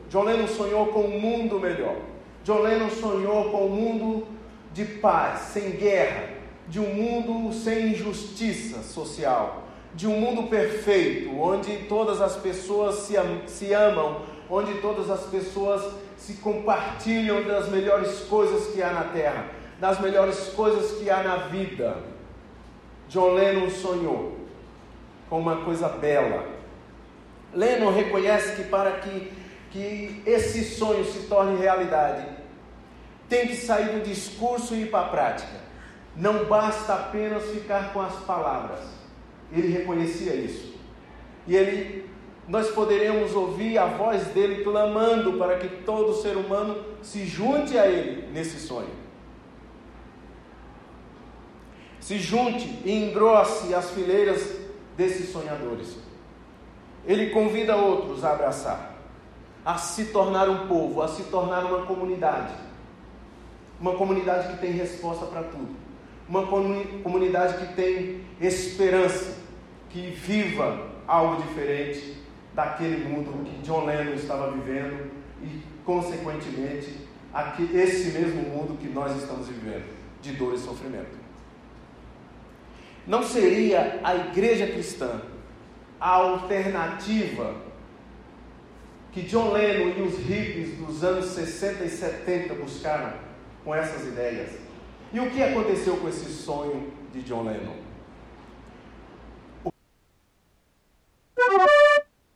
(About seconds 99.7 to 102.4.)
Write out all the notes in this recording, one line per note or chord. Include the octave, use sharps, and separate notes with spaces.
B4
G4
F#4
D5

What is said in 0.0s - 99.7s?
John Lennon sonhou com um mundo melhor. John Lennon sonhou com um mundo de paz, sem guerra, de um mundo sem injustiça social, de um mundo perfeito, onde todas as pessoas se, am se amam, onde todas as pessoas se compartilham das melhores coisas que há na terra, das melhores coisas que há na vida. John Lennon sonhou com uma coisa bela. Lennon reconhece que para que que esse sonho se torne realidade, tem que sair do discurso e ir para a prática. Não basta apenas ficar com as palavras. Ele reconhecia isso. E ele nós poderemos ouvir a voz dele clamando para que todo ser humano se junte a ele nesse sonho. Se junte e engrosse as fileiras desses sonhadores. Ele convida outros a abraçar, a se tornar um povo, a se tornar uma comunidade. Uma comunidade que tem resposta para tudo. Uma comunidade que tem esperança, que viva algo diferente daquele mundo que John Lennon estava vivendo e, consequentemente, aqui, esse mesmo mundo que nós estamos vivendo, de dor e sofrimento. Não seria a igreja cristã a alternativa que John Lennon e os hippies dos anos 60 e 70 buscaram com essas ideias? E o que aconteceu com esse sonho de John Lennon? O